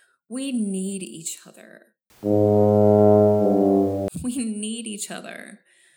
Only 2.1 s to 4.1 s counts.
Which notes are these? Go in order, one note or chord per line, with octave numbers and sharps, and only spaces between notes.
G#2
G2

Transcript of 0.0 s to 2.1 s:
We need each other.